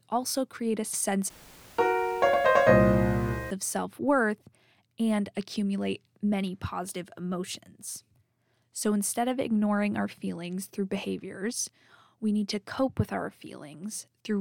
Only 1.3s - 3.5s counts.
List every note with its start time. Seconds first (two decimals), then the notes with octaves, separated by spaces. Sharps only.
1.78 F#4 A#4
2.22 C#5 F5
2.33 C#5 F5
2.44 C5 D#5
2.55 C#5 F5
2.66 C2 A#2 C5 D#5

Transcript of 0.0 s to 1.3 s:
also create a sense